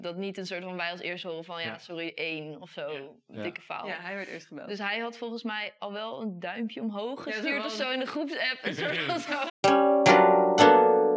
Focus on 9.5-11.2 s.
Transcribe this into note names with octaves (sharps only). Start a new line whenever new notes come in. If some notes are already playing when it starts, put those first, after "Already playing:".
G3 C#4
F#3 G3 D4 F4 A#4 B4
A#3 B3 D4 A4 F#5